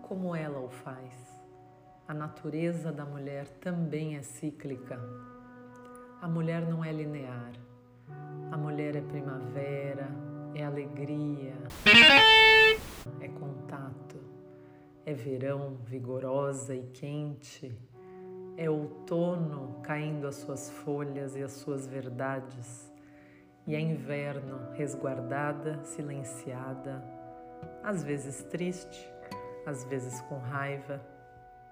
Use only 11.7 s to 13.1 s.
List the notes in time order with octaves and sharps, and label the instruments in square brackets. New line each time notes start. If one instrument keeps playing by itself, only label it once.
[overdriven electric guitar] G#3
A#3
D#4
C#4
A4